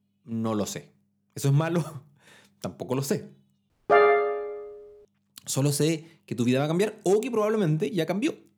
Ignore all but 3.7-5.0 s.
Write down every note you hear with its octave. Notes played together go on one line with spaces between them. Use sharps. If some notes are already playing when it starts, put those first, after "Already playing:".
G#4 D5 F5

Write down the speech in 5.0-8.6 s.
Solo sé que tu vida va a cambiar o que probablemente ya cambió.